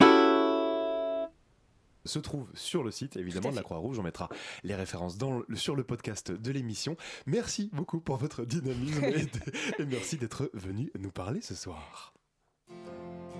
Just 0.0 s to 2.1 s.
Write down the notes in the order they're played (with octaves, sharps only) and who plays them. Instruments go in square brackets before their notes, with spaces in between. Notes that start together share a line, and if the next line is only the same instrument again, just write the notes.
[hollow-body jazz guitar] C#4 E4 F#4 G4 A4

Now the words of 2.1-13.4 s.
se trouve sur le site, évidemment, de la Croix-Rouge. On mettra les références dans le- sur le podcast de l'émission. Merci beaucoup pour votre dynamisme et, de- et merci d'être venu nous parler ce soir.